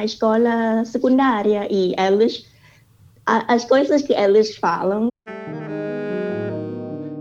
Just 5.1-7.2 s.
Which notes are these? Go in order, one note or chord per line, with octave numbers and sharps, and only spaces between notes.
G3 A3
D#3
A#3
A3
G#3 D#4
B3
F#3
A2
D#3 D#4
B3
D3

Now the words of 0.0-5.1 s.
escola secundária e eles as coisas que eles falam